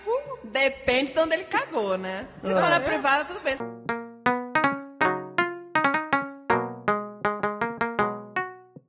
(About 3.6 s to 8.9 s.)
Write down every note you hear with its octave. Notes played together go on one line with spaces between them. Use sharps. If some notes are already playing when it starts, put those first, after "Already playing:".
Already playing: A#2 F#3 A#3
A#3
B3
D#4
C#4
C#3 F#3 D#4
F4
D#4
C#4
D#4
C#4
B2 F#3 A#3
G#3
G#3
G#3
A#3
A#3
B2 F#3 G#3
F#4